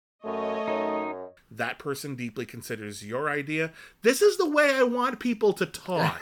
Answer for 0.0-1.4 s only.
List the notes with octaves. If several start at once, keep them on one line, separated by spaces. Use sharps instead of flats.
F#2 A3 C#5 D#5
F#2 D#4